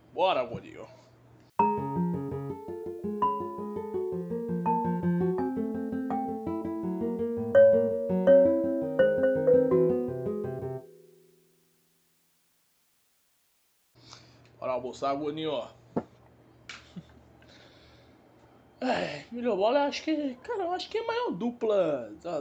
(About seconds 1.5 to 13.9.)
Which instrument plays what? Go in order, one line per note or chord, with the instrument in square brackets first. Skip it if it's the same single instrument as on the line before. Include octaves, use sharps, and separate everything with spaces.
[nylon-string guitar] G#3 [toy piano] A#5
[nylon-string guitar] C#3
F3
C#3
C#3
A4
F4
F4
G#3
[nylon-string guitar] C#4 [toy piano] B5
[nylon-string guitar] F4
G#3
A4
F#4
F3
A#3
F3
[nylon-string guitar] A#3 [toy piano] A5
[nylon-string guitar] F3
F3
F#4
[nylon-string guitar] C4 [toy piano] G#5
[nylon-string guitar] A3
C4
C4
[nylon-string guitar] A3 [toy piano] G5
[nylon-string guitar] A3
E4
E4
F#3
A#3
A#3
A2
[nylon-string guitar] A2 [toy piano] C#5
[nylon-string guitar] A#3
A#3
F#3
[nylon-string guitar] C4 [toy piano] C#5
[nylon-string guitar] E4
C4
D#3
[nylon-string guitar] G#3 [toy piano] C5
[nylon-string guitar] C4
[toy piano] C5
[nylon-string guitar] D#3
[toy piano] B4
[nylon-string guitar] C4
[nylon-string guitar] E3 [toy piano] F#4
[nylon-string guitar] B3
C3
G#3
C3
C3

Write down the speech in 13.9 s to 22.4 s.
Bora almoçar, gordinho. É, Milho Bola, acho que, cara, eu acho que é a maior dupla